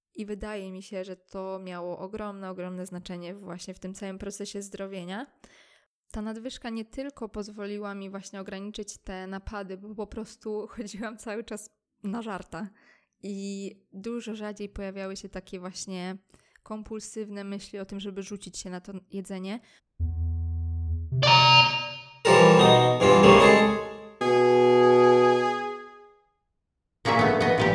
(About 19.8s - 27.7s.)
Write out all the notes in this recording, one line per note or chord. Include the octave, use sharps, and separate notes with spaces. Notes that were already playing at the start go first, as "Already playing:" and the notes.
E2
C3
D5 A#5
E3 F3 G3 A4 A#4
B2 D#4 D#6
E2 G2 E3 F4
C2 C#3 G3 A3 A#3
G#3 G#4 A4
B2 G#4
A#2 A#3 C#4 G#4 E5
A3 B3
B3 D#5
A#2 G3 G4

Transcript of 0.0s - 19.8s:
I wydaje mi się, że to miało ogromne, ogromne znaczenie właśnie w tym całym procesie zdrowienia. Ta nadwyżka nie tylko pozwoliła mi właśnie ograniczyć te napady, bo po prostu chodziłam cały czas na żarta i dużo rzadziej pojawiały się takie właśnie kompulsywne myśli o tym, żeby rzucić się na to jedzenie,